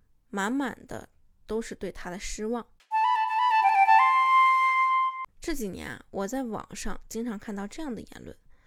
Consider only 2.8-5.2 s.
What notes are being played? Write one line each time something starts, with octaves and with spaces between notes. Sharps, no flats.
A5
B5
A5
A5
B5
A5
G5
A5
G5
A5
C6